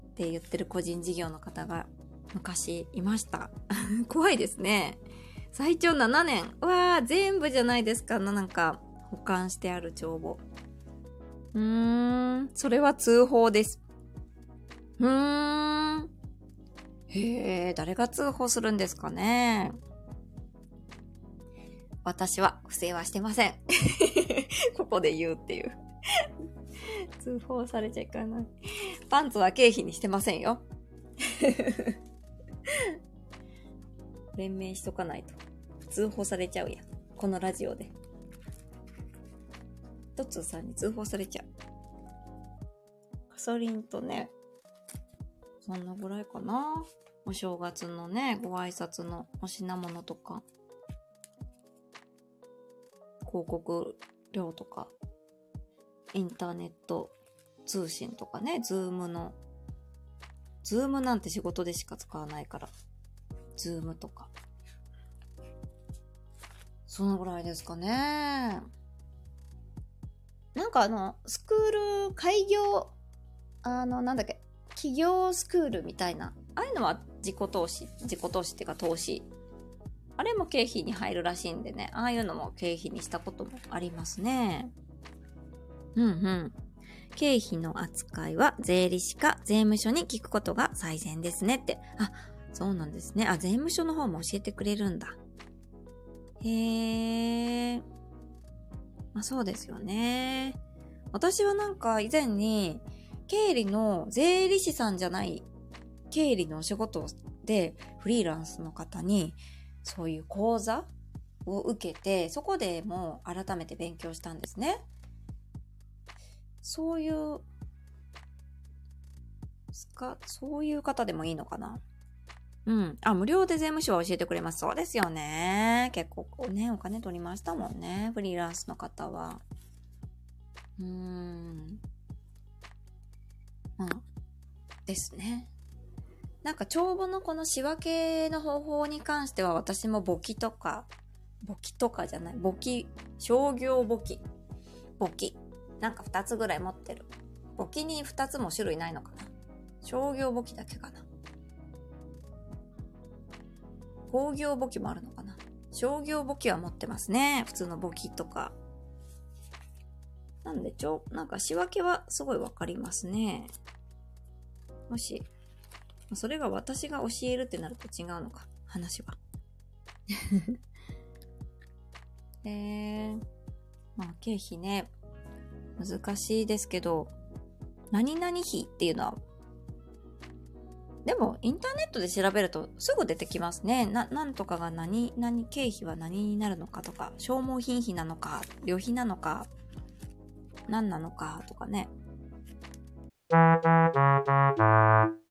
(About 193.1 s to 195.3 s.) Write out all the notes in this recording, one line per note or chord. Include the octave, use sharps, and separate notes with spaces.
E3
E3
C#3
C#3
A2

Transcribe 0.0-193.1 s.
て言ってる個人事業の方が昔いました。怖いですね。最長7年。うわー、全部じゃないですか。なんか、保管してある帳簿。うーん、それは通報です。うーん。へえ、誰が通報するんですかね。私は不正はしてません。ここで言うっていう通報されちゃいかない。パンツは経費にしてませんよ。連名しとかないと。通報されちゃうやん。このラジオで。トツーさんに通報されちゃう。ガソリンとね、そんなぐらいかな。お正月のね、ご挨拶のお品物とか、広告料とか、インターネット 通信とかね、 Zoom の、Zoom なんて仕事でしか使わないから、Zoom とか。そのぐらいですかね。なんかあの、スクール、開業、あの、なんだっけ、起業スクールみたいな。ああいうのは自己投資、自己投資っていうか投資。あれも経費に入るらしいんでね、ああいうのも経費にしたこともありますね。うんうん。経費の扱いは税理士か税務署に聞くことが最善ですねって。あ、そうなんですね。あ、税務署の方も教えてくれるんだ。へえ。まあそうですよね。私はなんか以前に、経理の税理士さんじゃない経理のお仕事でフリーランスの方にそういう講座を受けて、そこでもう改めて勉強したんですね。そういう、か、そういう方でもいいのかな？うん。あ、無料で税務署は教えてくれます。そうですよね。結構ね、お金取りましたもんね。フリーランスの方は。うーん。まあ、ですね。なんか帳簿のこの仕分けの方法に関しては私も簿記とか、簿記とかじゃない、簿記、商業簿記、簿記 なんか2つぐらい持ってる。簿記に2つも種類ないのかな 商業簿記だけかな工業簿記もあるのかな商業簿記は持ってますね。普通の簿記とか。なんで、ちょ、なんか仕分けはすごいわかりますね。もし、それが私が教えるってなると違うのか。話は。えー、まあ経費ね。難しいですけど、何々費っていうのは、でも、インターネットで調べるとすぐ出てきますね。な、なんとかが何、何、経費は何になるのかとか、消耗品費なのか、旅費なのか、何なのかとかね。